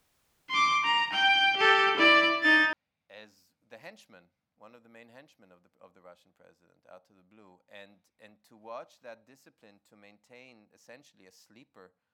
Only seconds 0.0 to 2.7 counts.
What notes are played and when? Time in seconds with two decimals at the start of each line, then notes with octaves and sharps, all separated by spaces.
0.50 C6 D6
0.84 A#5
1.13 G5
1.56 G4 A4
1.97 E4 D5
2.43 D#4 A6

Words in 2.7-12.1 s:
as the henchman, one of the main henchmen of the of the Russian president, out of the blue, and and to watch that discipline to maintain essentially a sleeper